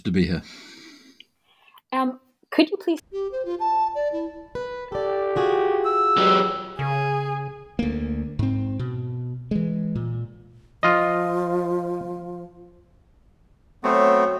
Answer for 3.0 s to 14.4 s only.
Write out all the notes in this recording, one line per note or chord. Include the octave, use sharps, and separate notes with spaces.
G4
C5
F4
A5
D5
E4
B4
G4 A4 D5
F4 F#4 G#4
E6
B2 F#3 G4
C#3 G#4
D2 A#3
G#2 C4
B2
E3 G#3
A#2
F3 F4 D#5
F#3 A3 B3 C4 C#6